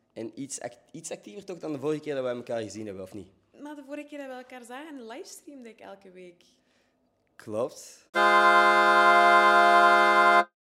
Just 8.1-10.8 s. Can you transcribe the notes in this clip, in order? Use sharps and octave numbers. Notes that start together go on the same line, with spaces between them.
G#3 F4 C5 F5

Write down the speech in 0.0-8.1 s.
En iets, act- iets actiever toch dan de vorige keer dat we elkaar gezien hebben, of niet? Maar de vorige keer dat we elkaar zagen, livestreamde ik elke week. Klopt.